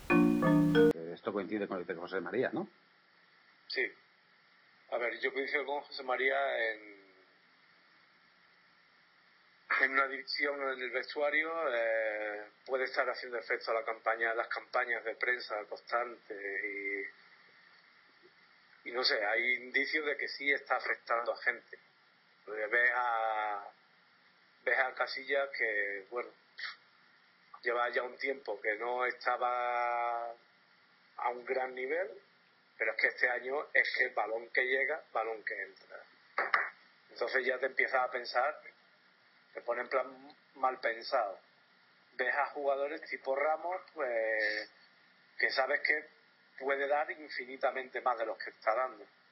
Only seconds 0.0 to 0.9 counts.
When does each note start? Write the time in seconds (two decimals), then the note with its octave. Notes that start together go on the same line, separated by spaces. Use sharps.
0.10 F3 A#3 D4 F4
0.42 E3 G3 D4
0.75 A3 D4 A#4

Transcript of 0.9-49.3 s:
Eh, esto coincide con lo que dice José María, ¿no? Sí. A ver, yo coincido con José María en, en una división en el vestuario eh, puede estar haciendo efecto la campaña, las campañas de prensa constantes y, y no sé, hay indicios de que sí está afectando a gente. Ves a ves a Casillas que bueno lleva ya un tiempo que no estaba a un gran nivel, pero es que este año es que el balón que llega, balón que entra. Entonces ya te empiezas a pensar te pone en plan mal pensado. Ves a jugadores tipo Ramos, pues que sabes que puede dar infinitamente más de los que está dando.